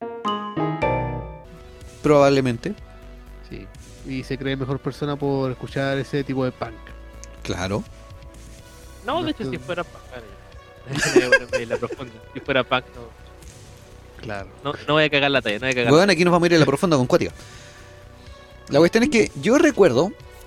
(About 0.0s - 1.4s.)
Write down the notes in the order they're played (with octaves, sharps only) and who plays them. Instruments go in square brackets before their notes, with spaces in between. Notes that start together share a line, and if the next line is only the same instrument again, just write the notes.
[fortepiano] A#3
[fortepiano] G#3 [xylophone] C6 D#6 F#7
[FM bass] D#3 [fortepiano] D#4 E4 G#4
[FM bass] A#1 [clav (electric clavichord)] B2 D#3 [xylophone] C5 A5 D7 [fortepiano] D5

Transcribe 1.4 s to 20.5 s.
Probablemente. Sí. Y se cree mejor persona por escuchar ese tipo de punk. Claro. No, de hecho, si fuera punk. vale. la profunda. Si fuera punk, no, Claro. no, no voy a cagar la talla. No voy a cagar Bueno, aquí nos vamos a ir a la profunda con Cuática. La cuestión es que yo recuerdo.